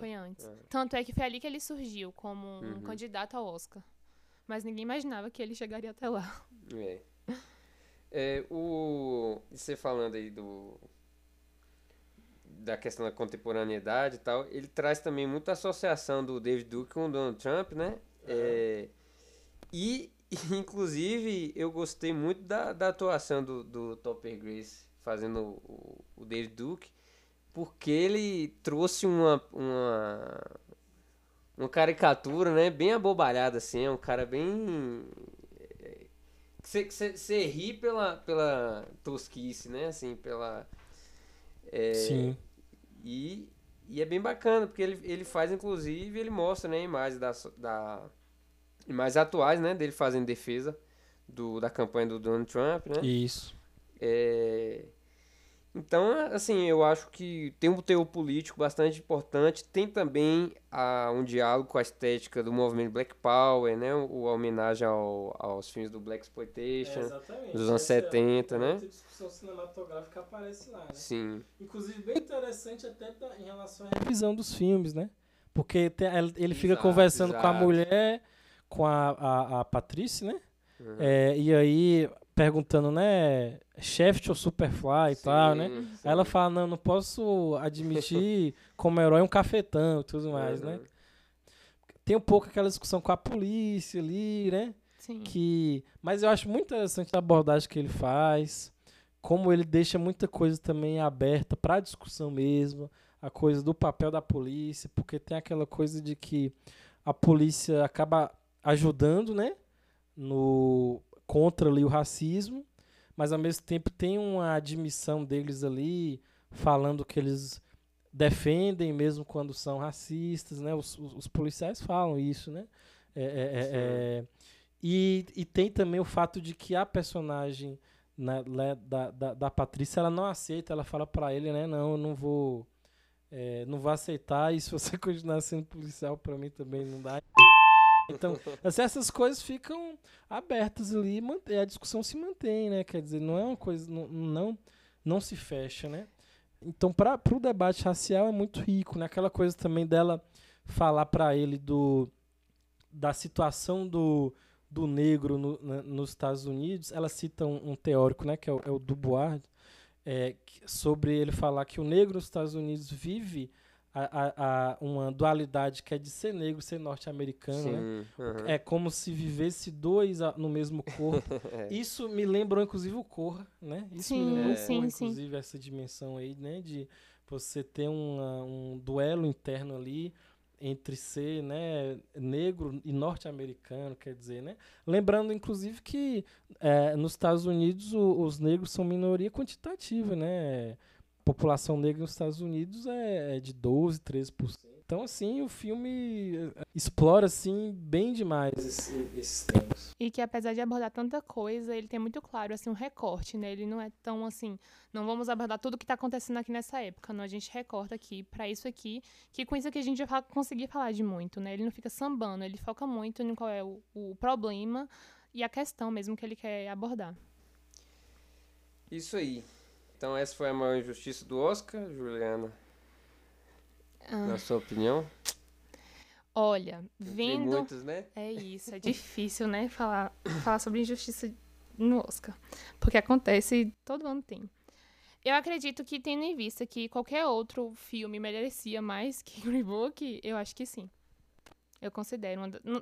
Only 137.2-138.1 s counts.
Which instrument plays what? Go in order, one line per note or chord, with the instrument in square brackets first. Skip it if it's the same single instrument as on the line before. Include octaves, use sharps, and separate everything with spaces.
[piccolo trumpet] A5 [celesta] C6 E7 G7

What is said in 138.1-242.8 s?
Então assim, essas coisas ficam abertas ali e a discussão se mantém né? Quer dizer não é uma coisa não não, não se fecha né? Então para o debate racial é muito rico né? Aquela coisa também dela falar para ele do da situação do do negro no, nos Estados Unidos. Ela cita um, um teórico né? Que é o, é o é, sobre ele falar que o negro nos Estados Unidos vive a, a, uma dualidade que é de ser negro ser norte-americano. Né? Uhum. É como se vivesse dois no mesmo corpo. é. Isso me lembrou, inclusive, o Corra, né? Isso sim, me lembrou, é. sim, inclusive, sim. essa dimensão aí, né? De você ter uma, um duelo interno ali entre ser né, negro e norte-americano, quer dizer, né? Lembrando, inclusive, que é, nos Estados Unidos o, os negros são minoria quantitativa, né? População negra nos Estados Unidos é, é de 12, 13%. Então, assim, o filme é, explora, assim, bem demais esses temas. E que, apesar de abordar tanta coisa, ele tem muito claro, assim, um recorte, né? Ele não é tão, assim, não vamos abordar tudo o que está acontecendo aqui nessa época, não. A gente recorta aqui para isso aqui, que com isso aqui a gente vai conseguir falar de muito, né? Ele não fica sambando, ele foca muito em qual é o, o problema e a questão mesmo que ele quer abordar. Isso aí. Então essa foi a maior injustiça do Oscar, Juliana? Ah. Na sua opinião? Olha, vendo. Tem muitos, né? É isso, é difícil, né? Falar, falar sobre injustiça no Oscar. Porque acontece, todo ano tem. Eu acredito que, tendo em vista que qualquer outro filme merecia mais que Green Book, eu acho que sim. Eu considero. Uma da...